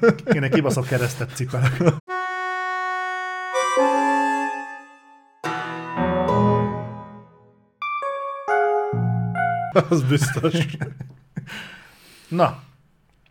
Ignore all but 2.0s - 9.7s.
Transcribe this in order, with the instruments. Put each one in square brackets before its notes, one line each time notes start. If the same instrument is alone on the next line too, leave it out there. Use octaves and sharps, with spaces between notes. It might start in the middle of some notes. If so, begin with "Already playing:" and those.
[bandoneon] F#4
[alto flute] C5 [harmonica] B5 D6
[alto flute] C#4 [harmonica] G#4 A5
[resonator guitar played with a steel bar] B2 E3 B3
[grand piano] E2 [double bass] F#3
[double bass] A#2 G#3 [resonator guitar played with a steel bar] B4
[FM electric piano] D6
C#5
G#4 F5 F#5
A#1
F5 F#5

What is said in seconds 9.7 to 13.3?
az biztos. Na.